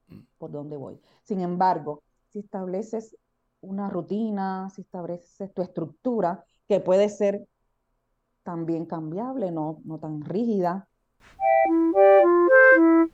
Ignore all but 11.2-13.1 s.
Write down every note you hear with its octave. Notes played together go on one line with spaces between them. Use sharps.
E5 G5
E4
G4 D5 G5
F4
A4 C5
E4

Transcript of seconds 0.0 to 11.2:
por dónde voy. Sin embargo, si estableces una rutina, si estableces tu estructura, que puede ser también cambiable, no, no tan rígida,